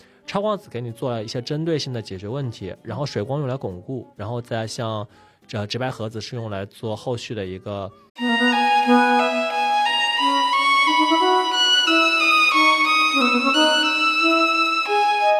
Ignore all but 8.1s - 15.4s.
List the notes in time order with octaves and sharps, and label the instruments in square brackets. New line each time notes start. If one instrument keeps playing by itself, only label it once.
[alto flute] B3 [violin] A#5
[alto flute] A#3
B3
[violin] G#5
[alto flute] B3 [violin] G#5
[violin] E5
G#5
A#5
[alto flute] C#4 [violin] B5
[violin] C#6
[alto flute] D#4 [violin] B5
[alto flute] D#4
E4
F#4
[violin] F#6
[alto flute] E4 [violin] E6
[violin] D#6
[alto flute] D#4 [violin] C#6
[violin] D#6
[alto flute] C#4
[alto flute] B3 [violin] E6
[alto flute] B3
C#4
[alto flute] D#4 [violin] F#6
[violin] E6
[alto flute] E4
[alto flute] G#4 [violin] G#5
[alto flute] D#5